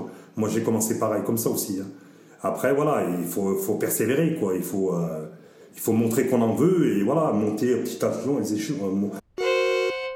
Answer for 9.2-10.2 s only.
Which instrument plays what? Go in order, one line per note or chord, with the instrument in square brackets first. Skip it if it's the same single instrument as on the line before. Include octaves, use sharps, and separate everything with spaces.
[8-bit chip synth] F#4 A#4 [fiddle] C5 F#5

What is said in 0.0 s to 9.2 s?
Hein. Moi, j'ai commencé pareil comme ça aussi. Hein. Après voilà, il faut faut persévérer quoi, il faut euh, il faut montrer qu'on en veut et voilà, monter petit à petit les échelons, euh,